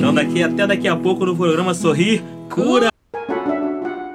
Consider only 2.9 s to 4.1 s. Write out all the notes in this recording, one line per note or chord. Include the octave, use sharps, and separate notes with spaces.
A#4 G#5
C#4 F4 F#4 A4 F#5 B5
D4 E5
F#4
F4 G4 F#5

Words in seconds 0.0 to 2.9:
Então daqui até daqui a pouco no programa Sorrir Cura!